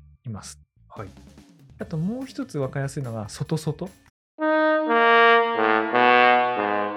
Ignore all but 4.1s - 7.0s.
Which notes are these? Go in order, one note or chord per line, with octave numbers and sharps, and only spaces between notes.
D#4
A#3
A2
B2
G#2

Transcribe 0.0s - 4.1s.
います。はい。あともう一つ分かりやすいのが外外。